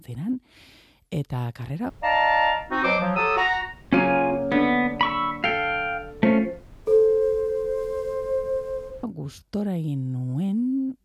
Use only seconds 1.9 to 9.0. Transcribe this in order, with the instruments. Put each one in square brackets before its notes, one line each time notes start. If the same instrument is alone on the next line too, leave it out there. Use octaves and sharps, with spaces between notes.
[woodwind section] D#4 D5 F5 A5 A#5
C4 D#4 F#4
B2 F#3 C5 D6
F3 F#3
F#3 G4 A4 D#6 E6
F#4 A#5
[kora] C#3 F#3 A#3 [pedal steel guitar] C#4 F4 G#5
[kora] D3 [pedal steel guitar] B3
[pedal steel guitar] B5 C#6 E6
[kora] A4 [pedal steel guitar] F5 G5
[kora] F3 [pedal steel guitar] A3 C#4
[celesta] A4 [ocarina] C5